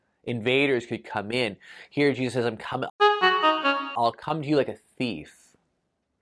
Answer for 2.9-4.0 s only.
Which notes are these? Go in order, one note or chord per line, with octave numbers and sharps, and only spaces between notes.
G#4
F#4
D#4
C#4